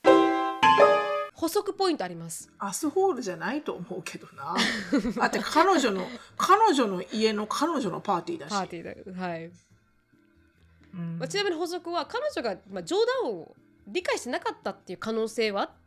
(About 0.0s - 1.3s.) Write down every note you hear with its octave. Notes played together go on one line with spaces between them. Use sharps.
E4 G4 C5
A5 C6 G#6 D7 D#7 F#7
G#4 D5 D#6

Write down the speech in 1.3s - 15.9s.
補足ポイントありますアスホールじゃないと思うけどな。だって彼女の、彼女の家の彼女のパーティーだし。パーティーではい、うんまあ、ちなみに補足は彼女が、まあ、冗談を理解してなかったっていう可能性はっ